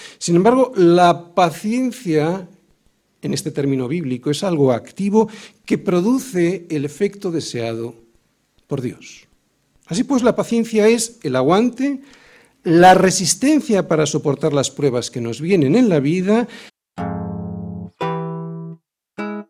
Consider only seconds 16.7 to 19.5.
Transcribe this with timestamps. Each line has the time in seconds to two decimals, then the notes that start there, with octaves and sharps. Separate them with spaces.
16.98 F2 G#2
18.01 E3 G4 B4
19.19 G#3 E4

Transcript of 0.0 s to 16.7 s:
sin embargo, la paciencia, en este término bíblico, es algo activo que produce el efecto deseado por Dios. Así pues, la paciencia es el aguante, la resistencia para soportar las pruebas que nos vienen en la vida,